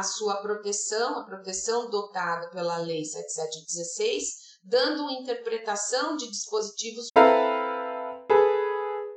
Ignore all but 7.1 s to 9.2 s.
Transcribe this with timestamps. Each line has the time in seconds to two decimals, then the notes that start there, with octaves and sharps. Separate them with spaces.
7.16 C4 E4 A4 B4 F5 A#5
8.30 G#4 A4 B4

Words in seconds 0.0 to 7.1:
sua proteção, a proteção dotada pela Lei 7716, dando interpretação de dispositivos